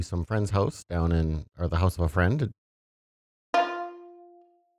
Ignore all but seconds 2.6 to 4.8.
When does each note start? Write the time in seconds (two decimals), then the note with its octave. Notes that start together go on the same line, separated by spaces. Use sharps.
3.54 F4